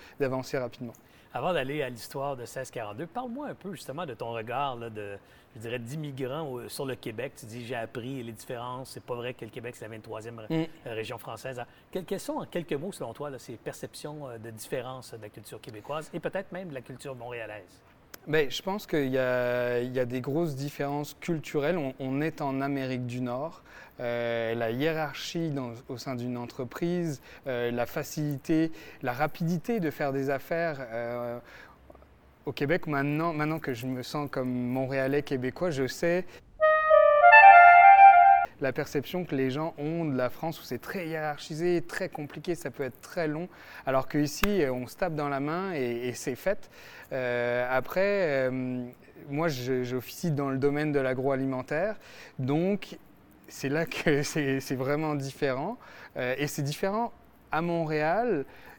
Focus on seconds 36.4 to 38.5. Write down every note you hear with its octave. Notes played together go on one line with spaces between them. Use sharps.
D#5
D5
F5
A5
G5
F5
G5
G5
F5
G5